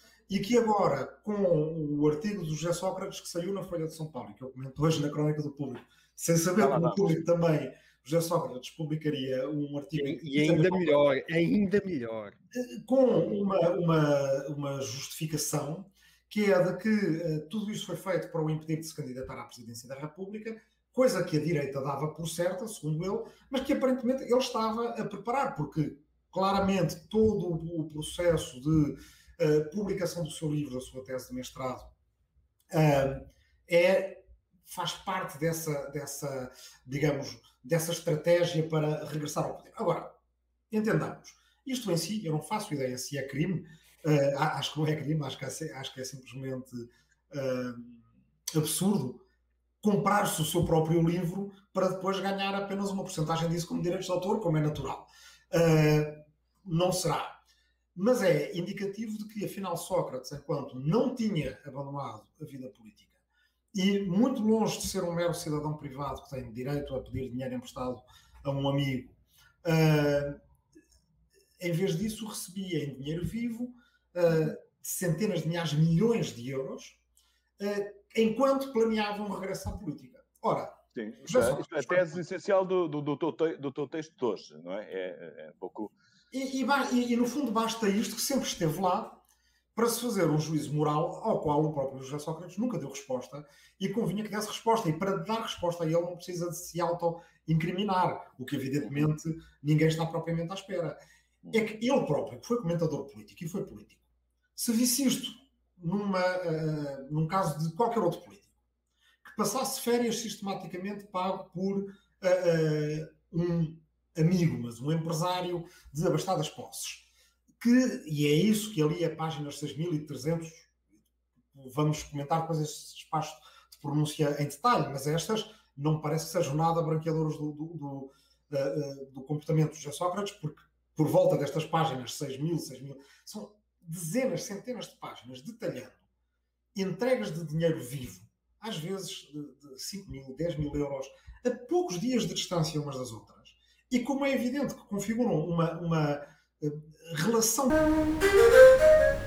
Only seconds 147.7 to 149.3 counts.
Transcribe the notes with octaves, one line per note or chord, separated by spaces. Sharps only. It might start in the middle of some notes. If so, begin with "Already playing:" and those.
Already playing: D#4
G4
A#4
C5
D#5
C#5